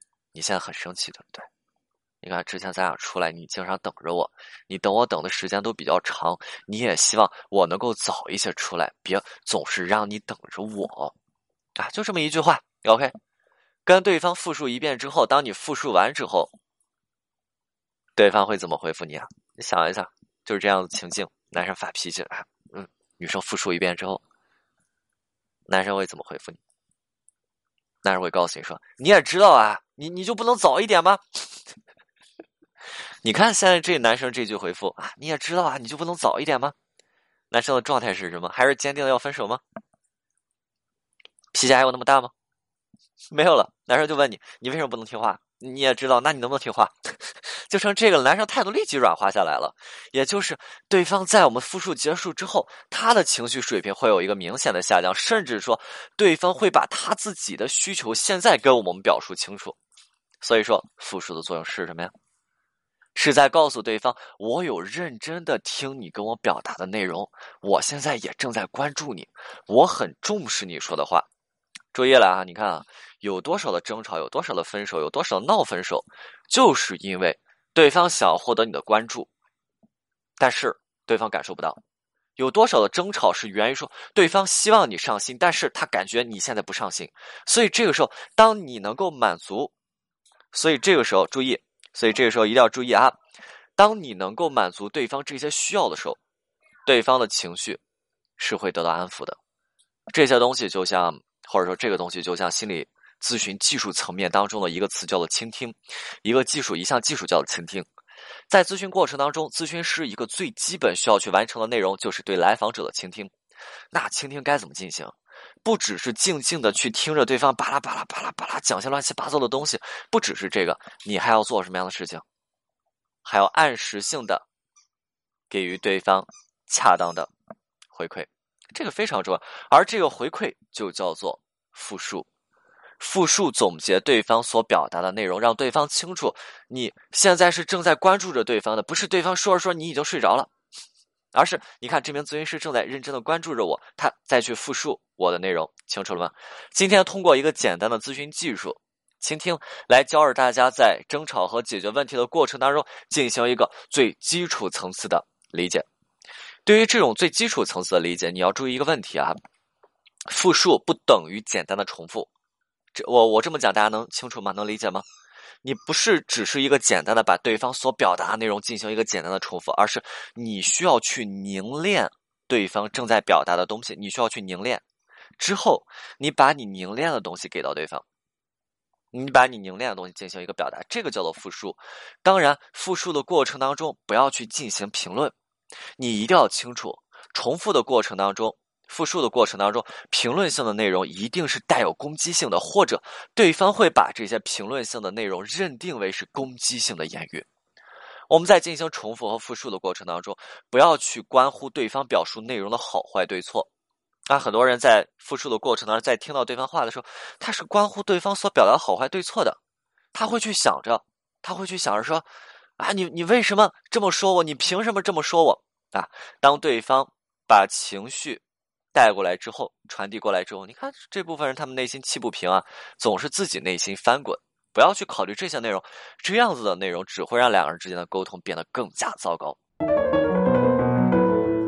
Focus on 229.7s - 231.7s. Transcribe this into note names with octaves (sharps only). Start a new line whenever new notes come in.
D#3 E5
D5
A#3 C#5
C5
D#3 C#5
A#4
F#3
B4
B2 C5
B4
A#3 C5
B2
F#3
A2 B4
A3
A2